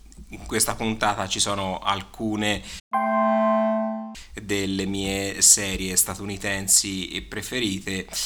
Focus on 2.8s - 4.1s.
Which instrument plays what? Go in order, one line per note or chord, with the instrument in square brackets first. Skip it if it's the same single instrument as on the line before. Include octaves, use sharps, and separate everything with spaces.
[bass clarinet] A3 [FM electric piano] G5 C6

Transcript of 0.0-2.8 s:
in questa puntata ci sono alcune